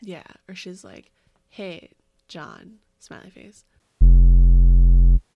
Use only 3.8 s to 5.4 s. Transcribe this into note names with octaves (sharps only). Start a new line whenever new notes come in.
F1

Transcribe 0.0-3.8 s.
Yeah. Or she's like, hey, John, smiley face,